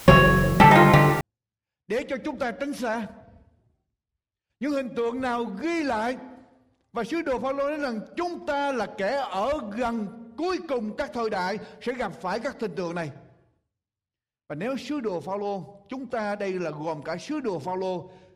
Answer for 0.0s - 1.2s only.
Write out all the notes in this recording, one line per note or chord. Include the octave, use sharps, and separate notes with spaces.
F#1 E3 F#3 C#5
D3 G3 G4 A4
D#4 F4
D3 G4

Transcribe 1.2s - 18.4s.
để cho chúng ta tránh xa? Những hình tượng nào ghi lại? Và sứ đồ Phaolô nói rằng chúng ta là kẻ ở gần cuối cùng các thời đại sẽ gặp phải các hình tượng này. Và nếu sứ đồ Phaolô, chúng ta đây là gồm cả sứ đồ Phaolô